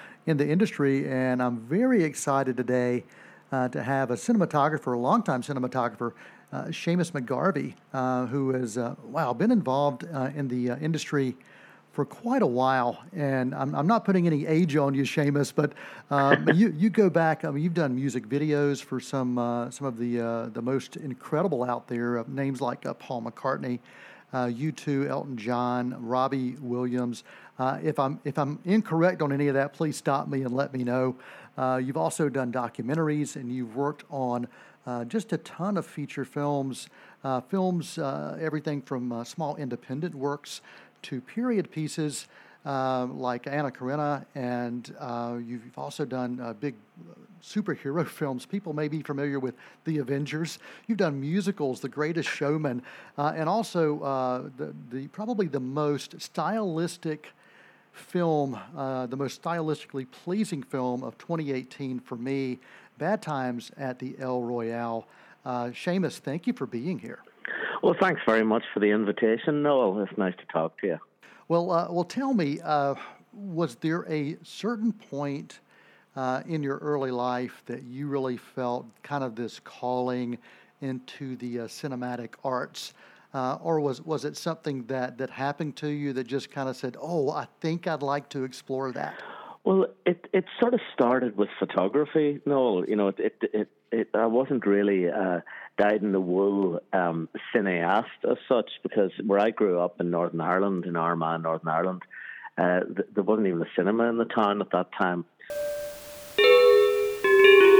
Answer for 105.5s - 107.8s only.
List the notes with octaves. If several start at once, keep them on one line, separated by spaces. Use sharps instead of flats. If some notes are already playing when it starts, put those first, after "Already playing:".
Already playing: D5
G#4
B4
G4
G4
G#4
F4
G4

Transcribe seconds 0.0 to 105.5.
in the industry. And I'm very excited today uh, to have a cinematographer, a longtime cinematographer, uh, Seamus McGarvey, uh, who has uh, wow been involved uh, in the uh, industry for quite a while. And I'm, I'm, not putting any age on you, Seamus, but um, you you go back. I mean, you've done music videos for some some of the the most incredible out there. names like Paul McCartney. U2, Elton John, Robbie Williams. if I'm if I'm incorrect on any of that, please stop me and let me know. you've also done documentaries and you've worked on uh, just a ton of feature films, uh, films, uh, everything from uh, small independent works to period pieces uh, like Anna Karenina, and you've also done big superhero films. People may be familiar with The Avengers. You've done musicals, The Greatest Showman, and also the, the probably the most stylistic film, uh, the most stylistically pleasing film of 2018 for me, Bad Times at the El Royale. Uh, Seamus, thank you for being here. Well, thanks very much for the invitation, Noel. It's nice to talk to you. Well, uh, well, tell me, uh, was there a certain point uh, in your early life that you really felt kind of this calling into the uh, cinematic arts? Uh, or was, was it something that, that happened to you that just kind of said, oh, I think I'd like to explore that? Well, it it sort of started with photography. No, you know, it it it, it I wasn't really uh, dyed in the wool um, cineast as such because where I grew up in Northern Ireland, in Armagh, Northern Ireland, uh, th- there wasn't even a cinema in the town at that time,